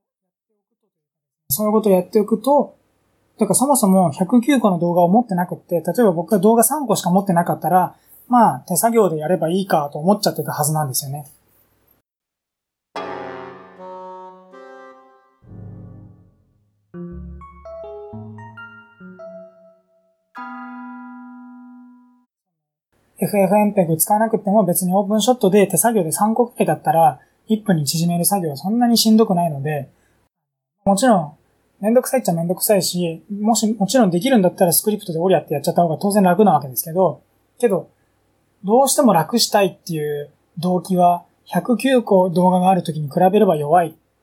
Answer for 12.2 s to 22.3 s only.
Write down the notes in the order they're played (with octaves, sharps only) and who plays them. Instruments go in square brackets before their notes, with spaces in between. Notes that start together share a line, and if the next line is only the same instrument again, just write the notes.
[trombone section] F#2 C3 [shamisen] D4 G#4 E5
[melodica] F#3
C4 G4
[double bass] F1 G#2
[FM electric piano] F3
C#2
C#6
E5
G#4
A2
A#5
F6
F#3
E5
[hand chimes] B3 G5 B5 D#6 F6 G#6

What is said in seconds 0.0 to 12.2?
そういうことをやっておくと、というかそもそも109個の動画を持ってなくって、例えば僕が動画3個しか持ってなかったら、まあ手作業でやればいいかと思っちゃってたはずなんですよね。